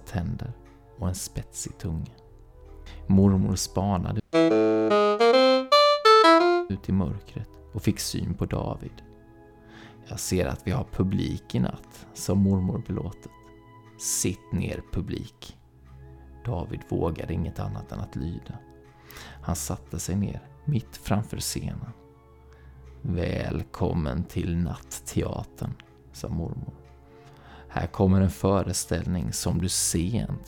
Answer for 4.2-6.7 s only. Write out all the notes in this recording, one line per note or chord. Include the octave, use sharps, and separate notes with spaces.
E3
A2
G#3
A#3
C4
D5
A4
E4
F4